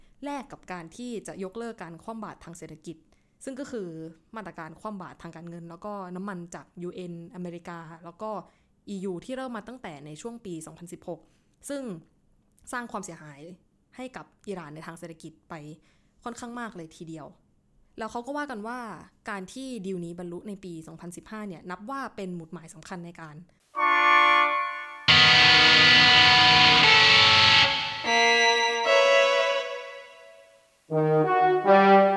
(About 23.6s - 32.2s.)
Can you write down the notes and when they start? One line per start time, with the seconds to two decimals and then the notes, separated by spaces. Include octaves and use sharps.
23.77 D4 F4 D5 C#6
25.09 D#3 B3
26.84 C#4 A4
28.05 A#3 B6
28.85 B4 C#5 E5
30.92 D#3
31.25 F#4
31.65 G3